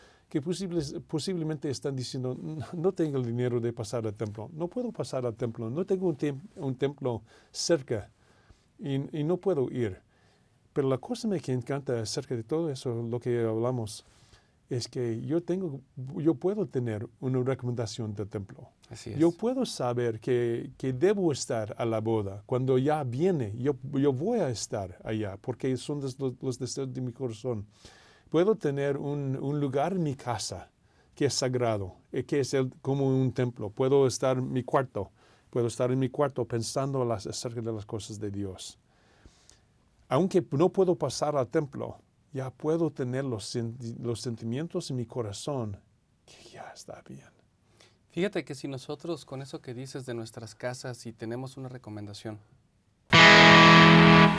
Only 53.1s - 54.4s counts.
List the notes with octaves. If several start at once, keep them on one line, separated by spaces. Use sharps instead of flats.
E3 G#3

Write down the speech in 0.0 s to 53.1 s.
que posible, posiblemente están diciendo, no tengo el dinero de pasar al templo, no puedo pasar al templo, no tengo un, tem un templo cerca y, y, no puedo ir. Pero la cosa que me encanta acerca de todo eso, lo que hablamos, es que yo tengo, yo puedo tener una recomendación del templo. Así es. Yo puedo saber que, que, debo estar a la boda. Cuando ya viene, yo, yo voy a estar allá, porque son los, los deseos de mi corazón. Puedo tener un, un, lugar en mi casa que es sagrado, eh, que es el, como un templo. Puedo estar en mi cuarto, puedo estar en mi cuarto pensando las, acerca de las cosas de Dios. Aunque no puedo pasar al templo, ya puedo tener los, los sentimientos en mi corazón que ya está bien. Fíjate que si nosotros con eso que dices de nuestras casas y tenemos una recomendación,